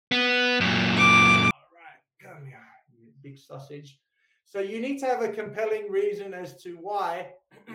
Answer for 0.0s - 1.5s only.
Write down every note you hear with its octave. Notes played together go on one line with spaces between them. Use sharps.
B3
F#2 A#2
D6